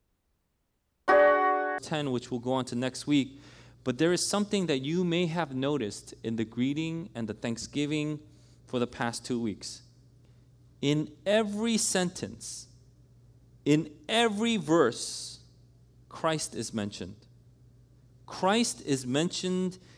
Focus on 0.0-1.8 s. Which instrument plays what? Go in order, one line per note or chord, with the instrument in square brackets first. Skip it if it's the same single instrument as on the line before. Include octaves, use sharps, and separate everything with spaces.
[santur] D4 F#4 G#4 [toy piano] D5 C6